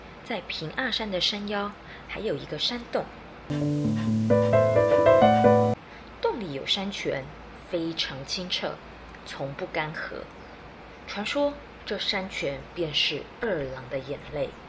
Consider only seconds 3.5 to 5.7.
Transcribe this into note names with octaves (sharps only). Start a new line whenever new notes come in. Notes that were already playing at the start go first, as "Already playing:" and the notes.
Already playing: D3 B3
D3
A2
A2
A2 B4 D5
A3 C5 E5
E4 B4 D5
B4 D5
E4
C5 E5
A2 D5 F#5
A2 B4 D5